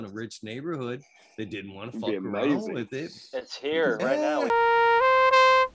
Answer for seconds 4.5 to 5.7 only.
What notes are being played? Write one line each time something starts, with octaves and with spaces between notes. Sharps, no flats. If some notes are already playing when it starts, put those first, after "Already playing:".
Already playing: A#4
C5
C5